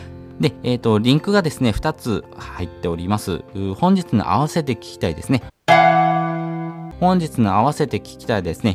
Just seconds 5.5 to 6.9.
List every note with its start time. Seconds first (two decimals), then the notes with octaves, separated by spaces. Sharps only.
5.68 E3 F5 F#5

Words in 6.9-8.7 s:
本日の合わせて聞きたいですね。